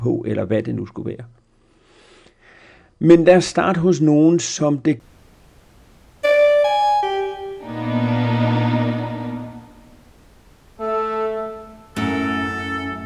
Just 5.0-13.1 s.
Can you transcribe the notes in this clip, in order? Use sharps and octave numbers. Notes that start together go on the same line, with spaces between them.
D5
G#5
G4
A#2 A#3 B3 D4 D#4
A3 A4
F#2 A2 A4